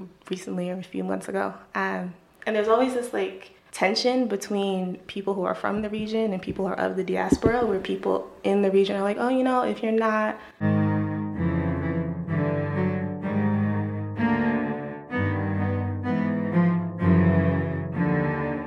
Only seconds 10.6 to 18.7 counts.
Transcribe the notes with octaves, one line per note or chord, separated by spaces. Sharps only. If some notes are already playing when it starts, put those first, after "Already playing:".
Already playing: G#2 D#3
F2 C#3 E3
E3
G2 D3 E3
F#3
G#2 D#3 G3
D2 D3 A#3
G2 D#3 B3
B3
G#2 E3 B3
F3
F#2 C#3 E3 F3
D#2 D3 F3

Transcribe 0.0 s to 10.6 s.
recently or a few months ago. Um, and there's always this like tension between people who are from the region and people who are of the diaspora, where people in the region are like, oh, you know, if you're not